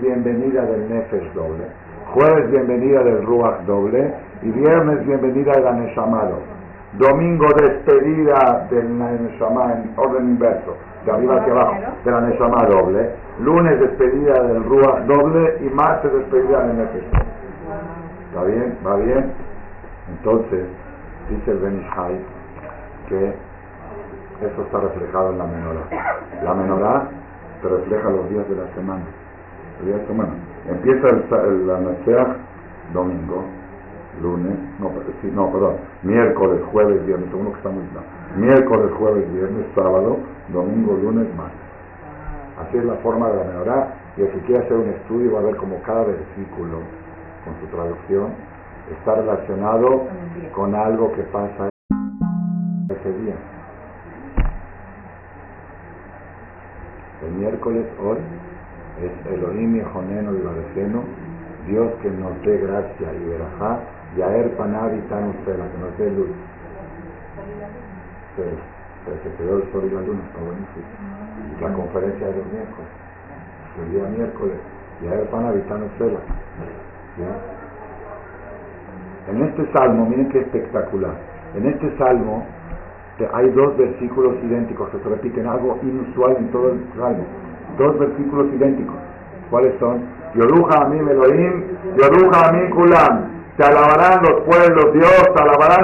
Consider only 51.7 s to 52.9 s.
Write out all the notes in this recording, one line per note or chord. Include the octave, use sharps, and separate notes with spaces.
G#3 C4
F3 G#3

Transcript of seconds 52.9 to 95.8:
ese día. El miércoles hoy es Elohim y Joneno y Bareceno, Dios que nos dé gracia y verajá, Yaer Panavi usted, que nos dé luz. El sol y la luna, está buenísimo la conferencia de los miércoles, el día miércoles, y a ver pan habitando Cela. En este salmo, miren qué espectacular. En este salmo hay dos versículos idénticos que se repiten, algo inusual en todo el salmo. Dos versículos idénticos. ¿Cuáles son? Yoruja a mí Melohim, Yoruja a mí Kulam. Te alabarán los pueblos, Dios, te alabarán